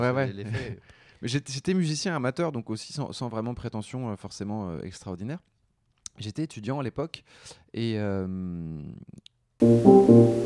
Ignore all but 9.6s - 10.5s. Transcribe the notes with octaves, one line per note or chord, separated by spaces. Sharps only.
A#2
G3 C4 G4
A#2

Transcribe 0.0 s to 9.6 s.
Ouais, ça, ouais. l'effet- Mais J'étais musicien amateur, donc aussi sans, sans vraiment prétention euh, forcément euh, extraordinaire. J'étais étudiant à l'époque et, euh,